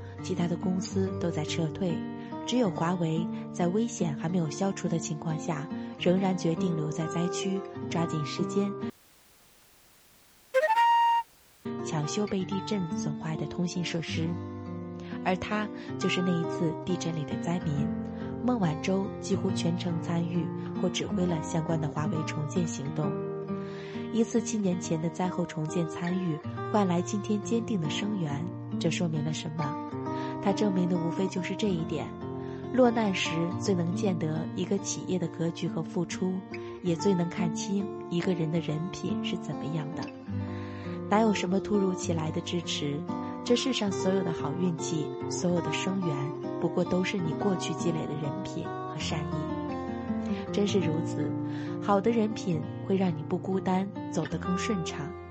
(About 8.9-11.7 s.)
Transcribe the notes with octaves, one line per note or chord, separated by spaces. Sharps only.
C5
D#5
A5
A#5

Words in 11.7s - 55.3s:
抢修被地震损坏的通信设施。”而他就是那一次地震里的灾民，孟晚舟几乎全程参与或指挥了相关的华为重建行动。一次七年前的灾后重建参与，换来今天坚定的声援，这说明了什么？它证明的无非就是这一点：落难时最能见得一个企业的格局和付出，也最能看清一个人的人品是怎么样的。哪有什么突如其来的支持？这世上所有的好运气，所有的生源，不过都是你过去积累的人品和善意。真是如此，好的人品会让你不孤单，走得更顺畅；